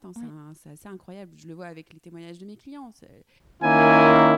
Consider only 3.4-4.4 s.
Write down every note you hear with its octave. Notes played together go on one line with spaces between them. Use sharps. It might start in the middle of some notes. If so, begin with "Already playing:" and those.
D#3 A#3 C#4 E4 G#5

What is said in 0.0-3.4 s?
Hein. C'est assez incroyable. Je le vois avec les témoignages de mes clients.